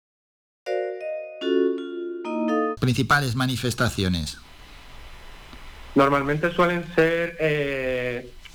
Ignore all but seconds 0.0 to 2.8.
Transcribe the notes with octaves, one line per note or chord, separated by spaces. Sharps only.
F#4 A#4 C5 D5 F5
D#5
C#4 F4 F#4 A4
F4
A#3 D#4 E4 D#5
D#4 A4 D#5 F5 D#6